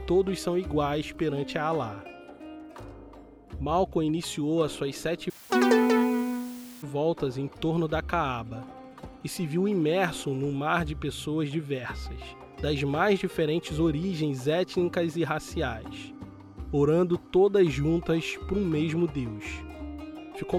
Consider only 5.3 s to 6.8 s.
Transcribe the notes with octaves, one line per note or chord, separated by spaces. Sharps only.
B3 F#4
G4
A4
A4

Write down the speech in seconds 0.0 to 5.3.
todos são iguais perante a Alá. Malcolm iniciou as suas sete